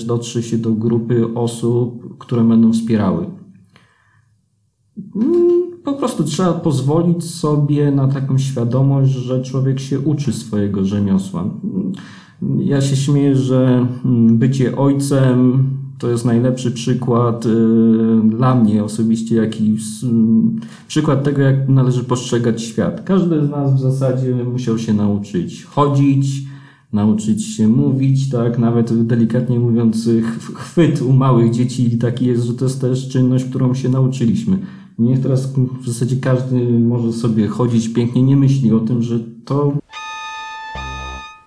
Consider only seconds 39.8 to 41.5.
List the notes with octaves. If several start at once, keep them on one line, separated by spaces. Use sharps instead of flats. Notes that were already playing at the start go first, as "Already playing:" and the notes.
A5 D#6
C2 D#6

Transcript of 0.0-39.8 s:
dotrze się do grupy osób, które będą wspierały. Mm, po prostu trzeba pozwolić sobie na taką świadomość, że człowiek się uczy swojego rzemiosła. Ja się śmieję, że mm, bycie ojcem to jest najlepszy przykład y, dla mnie osobiście, jaki przykład tego, jak należy postrzegać świat. Każdy z nas w zasadzie musiał się nauczyć chodzić, nauczyć się mówić, tak, nawet delikatnie mówiąc, chwyt u małych dzieci taki jest, że to jest też czynność, którą się nauczyliśmy. Niech teraz w zasadzie każdy może sobie chodzić pięknie, nie myśli o tym, że to